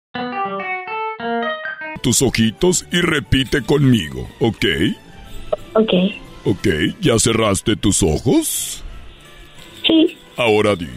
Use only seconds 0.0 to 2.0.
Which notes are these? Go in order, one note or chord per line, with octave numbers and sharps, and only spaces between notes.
B3
G4
G3
F#4
A4
A#3
D#5
G6
D#4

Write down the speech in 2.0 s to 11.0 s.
tus ojitos y repite conmigo, ¿ok? Ok. ¿Ok? ¿Ya cerraste tus ojos? Sí. Ahora di,